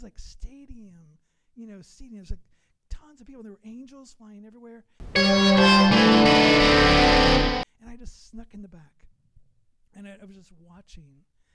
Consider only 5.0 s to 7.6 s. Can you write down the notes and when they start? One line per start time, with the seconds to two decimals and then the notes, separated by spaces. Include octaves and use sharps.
5.16 G3 C#5
5.58 F4 C5 G#5 A5
5.91 D3 E3 A3
6.26 D#4 B4
6.60 D1 B3 C4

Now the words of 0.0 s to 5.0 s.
like stadium, you know, seating. There's like tons of people. There were angels flying everywhere,